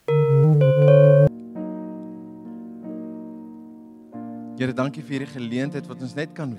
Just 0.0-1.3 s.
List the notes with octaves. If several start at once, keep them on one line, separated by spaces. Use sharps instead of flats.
D3 A#4
C#3
D#3
D3
C5
C#3
D3
C5
C#5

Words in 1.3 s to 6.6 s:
Here, dankie vir hierdie geleentheid wat ons net kan